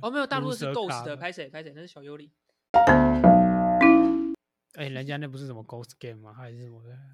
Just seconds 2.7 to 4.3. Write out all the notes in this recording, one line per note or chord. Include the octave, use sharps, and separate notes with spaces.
F5 A#5
D2 B3 C5
B1
C#4 E4